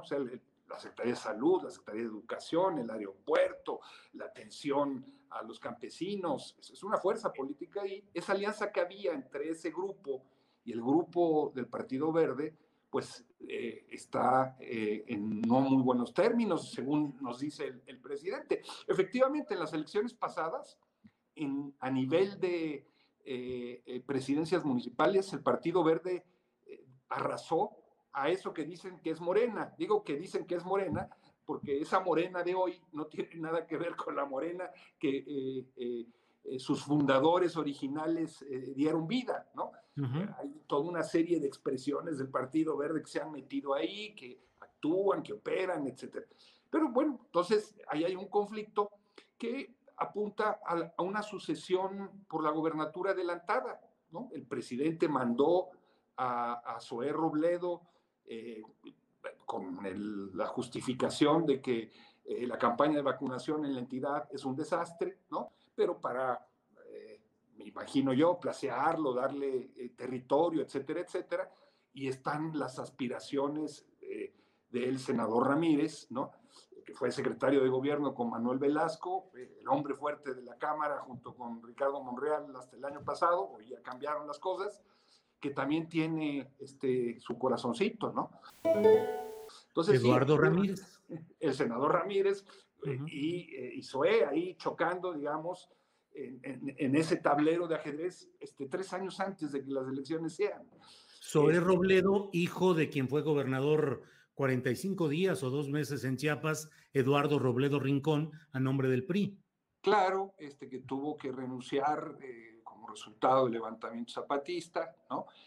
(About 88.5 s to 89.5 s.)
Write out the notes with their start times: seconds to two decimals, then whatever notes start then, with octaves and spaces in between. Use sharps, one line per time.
88.65 E4
88.74 G#3
88.84 A4
88.93 B3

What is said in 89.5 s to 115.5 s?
Entonces, Eduardo Ramírez. El senador Ramírez eh, y, eh, ahí chocando, digamos, en, ese tablero de ajedrez este, tres años antes de que las elecciones sean. Zoé este, Robledo, hijo de quien fue gobernador 45 días o dos meses en Chiapas, Eduardo Robledo Rincón, a nombre del PRI. Claro, este que tuvo que renunciar eh, como resultado del levantamiento zapatista, ¿no?